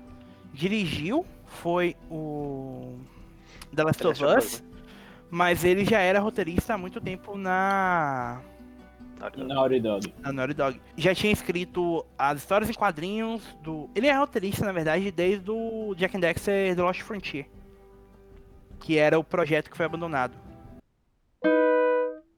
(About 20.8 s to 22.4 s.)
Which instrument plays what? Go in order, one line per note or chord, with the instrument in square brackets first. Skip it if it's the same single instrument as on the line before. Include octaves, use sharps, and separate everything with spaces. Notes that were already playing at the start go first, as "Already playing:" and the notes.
[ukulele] D#4 [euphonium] B4